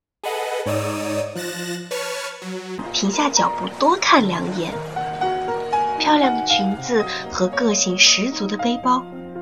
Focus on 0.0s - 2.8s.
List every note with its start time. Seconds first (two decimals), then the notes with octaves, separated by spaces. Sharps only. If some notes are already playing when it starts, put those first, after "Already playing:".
0.23 G#4 A4 B4 D#5 F#5
0.66 G#2 D#4 C#5 D5 D#6 E6
1.36 F3 F#6 A6 A#6 E7
1.91 B4 C#5 A5 C#6 F6
2.42 F#3